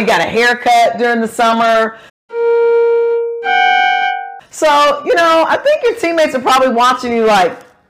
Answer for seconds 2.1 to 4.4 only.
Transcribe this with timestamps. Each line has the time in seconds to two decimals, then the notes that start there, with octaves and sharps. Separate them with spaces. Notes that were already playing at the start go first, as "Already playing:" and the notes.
2.33 A#4
3.45 F#5 G5